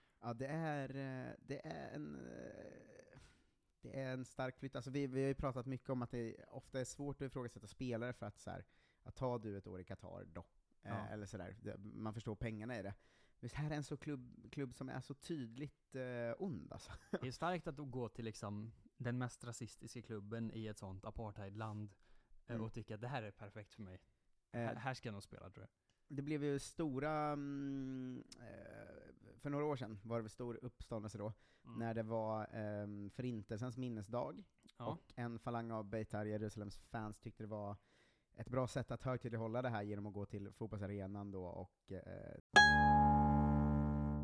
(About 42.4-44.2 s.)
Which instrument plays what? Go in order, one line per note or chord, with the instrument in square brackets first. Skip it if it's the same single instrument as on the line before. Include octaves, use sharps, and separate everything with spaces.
[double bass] D2 [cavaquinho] G#5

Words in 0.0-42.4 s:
Ja, det är, eh, det är en eh, det är en stark flytt. Alltså vi, vi har ju pratat mycket om att det ofta är svårt att ifrågasätta spelare för att så här, att ta du ett år i Qatar då, Ja. eh, eller sådär, man förstår pengarna i det. Men det här är en så klubb, klubb som är så tydligt eh, ond alltså. Det är starkt att gå till liksom den mest rasistiska klubben i ett sånt apartheidland eh, Mm. och tycka att det här är perfekt för mig. Eh, Här, här ska jag nog spela tror jag. Det blev ju stora, mm, eh, för några år sedan var det stor uppståndelse då, Mm. när det var eh, förintelsens minnesdag, Ja. och en falang av Beitar Jerusalems fans tyckte det var ett bra sätt att högtidlighålla det här genom att gå till fotbollsarenan då och eh,